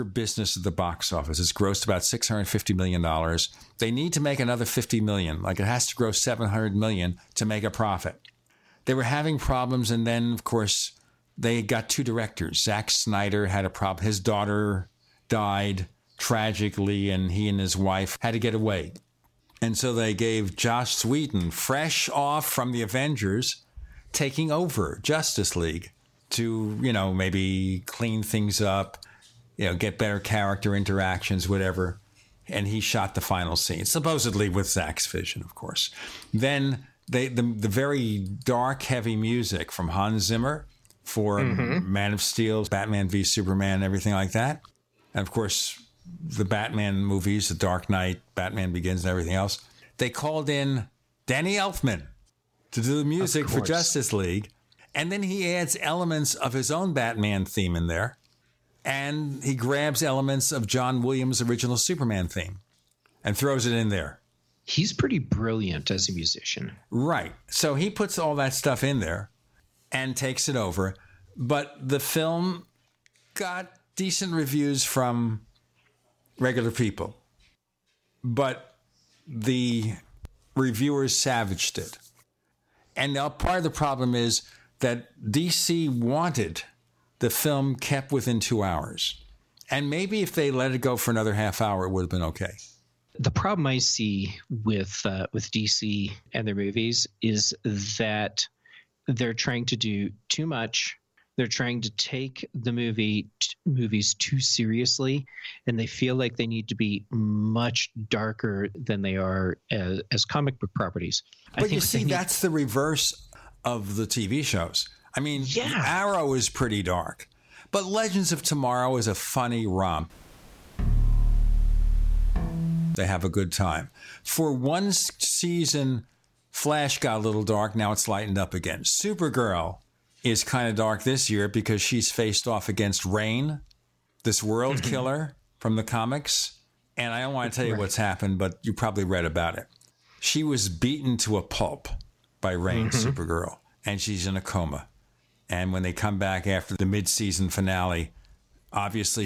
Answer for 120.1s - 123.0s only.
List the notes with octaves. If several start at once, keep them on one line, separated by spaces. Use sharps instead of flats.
D1
E3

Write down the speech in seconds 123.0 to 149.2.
They have a good time. For one season, Flash got a little dark. Now it's lightened up again. Supergirl is kind of dark this year because she's faced off against Reign, this world Mm-hmm. killer from the comics. And I don't want to tell you Right. what's happened, but you probably read about it. She was beaten to a pulp by Reign, Mhm. Supergirl, and she's in a coma. And when they come back after the mid-season finale, obviously